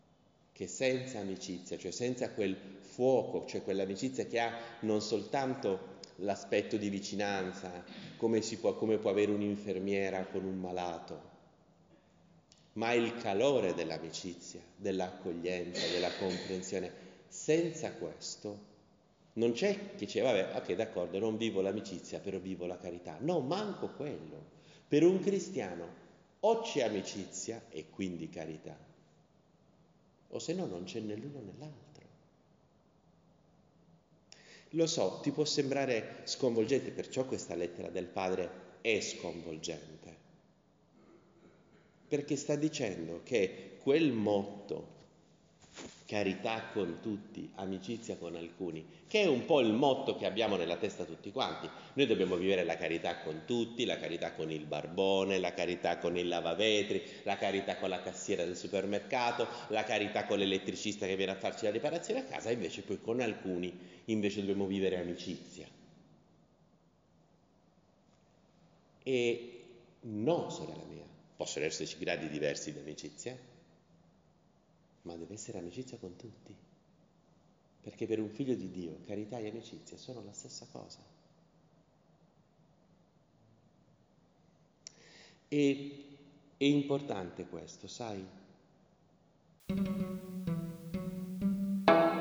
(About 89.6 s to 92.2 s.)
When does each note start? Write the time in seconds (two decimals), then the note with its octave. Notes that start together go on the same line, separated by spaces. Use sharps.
89.69 F#3
89.77 G3
89.85 F#3
90.00 F#3
90.47 E3
90.94 F#3
91.41 G3
91.87 E3 F#3